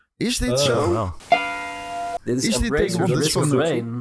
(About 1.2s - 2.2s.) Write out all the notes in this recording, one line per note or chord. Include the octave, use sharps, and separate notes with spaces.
B4 F5